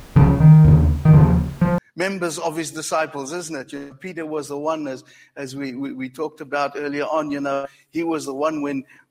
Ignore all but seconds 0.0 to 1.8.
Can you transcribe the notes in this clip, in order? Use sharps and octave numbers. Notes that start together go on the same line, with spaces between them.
C#2 C#3 F3
D#3
D#2 C#3
D#3
D#2 C#3 F3
F3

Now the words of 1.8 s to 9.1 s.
members of his disciples, isn't it? You know, Peter was the one, as, as we, we, we, talked about earlier on, you know, he was the one when,